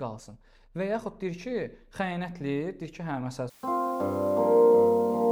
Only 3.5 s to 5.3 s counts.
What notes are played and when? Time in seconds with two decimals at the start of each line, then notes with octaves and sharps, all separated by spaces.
3.63 C4 F4
4.00 G2
4.37 F3 A#3
4.73 G2
5.10 F3 A#3